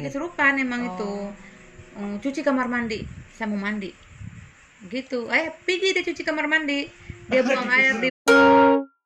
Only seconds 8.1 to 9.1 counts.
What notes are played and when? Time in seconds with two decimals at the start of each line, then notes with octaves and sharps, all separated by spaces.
8.28 C#4 A#4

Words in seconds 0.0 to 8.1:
nih. kesurupan emang itu Hmm, cuci kamar mandi saya mau mandi gitu. Eh pergi dia cuci kamar mandi. Dia buang air di